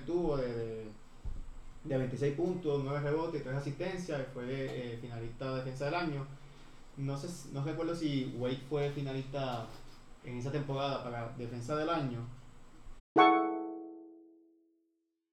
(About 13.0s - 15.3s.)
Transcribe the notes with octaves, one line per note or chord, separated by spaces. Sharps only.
E4 G#4 A4 F#5 C#6 E6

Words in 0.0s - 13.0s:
tuvo de, de, de 26 puntos, 9 rebotes y 3 asistencias, fue eh, finalista de defensa del año. No sé, no recuerdo si Wade fue finalista en esa temporada para defensa del año.